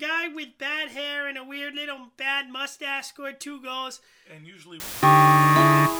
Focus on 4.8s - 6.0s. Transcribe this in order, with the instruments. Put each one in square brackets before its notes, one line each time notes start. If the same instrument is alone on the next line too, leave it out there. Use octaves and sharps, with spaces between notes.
[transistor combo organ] D3 D#4 [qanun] G4 [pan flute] C#6
[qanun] E4 G#4 E5